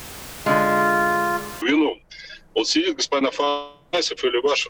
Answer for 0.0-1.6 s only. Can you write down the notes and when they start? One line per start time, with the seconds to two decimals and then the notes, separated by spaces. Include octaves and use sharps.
0.46 D3 G#3 F4